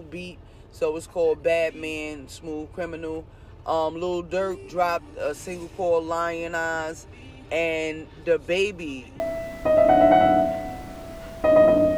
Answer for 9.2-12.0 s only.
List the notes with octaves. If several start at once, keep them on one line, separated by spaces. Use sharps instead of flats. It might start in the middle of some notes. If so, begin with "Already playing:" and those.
Already playing: E5
D#5
E5
F#5
E5
F#5
E5
D#5
D#5
D#5